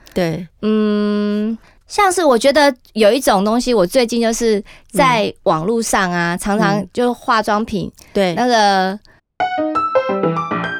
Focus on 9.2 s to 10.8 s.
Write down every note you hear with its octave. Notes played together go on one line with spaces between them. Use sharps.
F#5
D#4
E6
C5
G3
E3
D6
A#1
G6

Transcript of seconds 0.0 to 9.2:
对，嗯，像是我觉得有一种东西，我最近就是在网络上啊，嗯、常常就化妆品，对那个